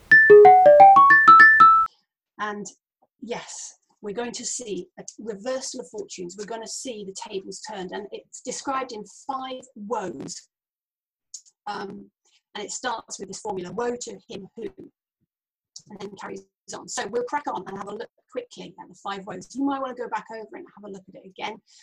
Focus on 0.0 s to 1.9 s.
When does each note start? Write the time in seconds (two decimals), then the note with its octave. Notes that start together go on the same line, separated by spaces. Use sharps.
0.11 A6
0.30 G#4
0.45 F#5
0.66 D5
0.80 G5
0.96 C#6
1.10 A6
1.28 E6
1.40 A6
1.60 E6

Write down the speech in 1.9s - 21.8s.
And yes, we're going to see a reversal of fortunes. We're going to see the tables turned, and it's described in five woes. Um, and it starts with this formula woe to him who, and then carries on. So we'll crack on and have a look quickly at the five woes. You might want to go back over and have a look at it again.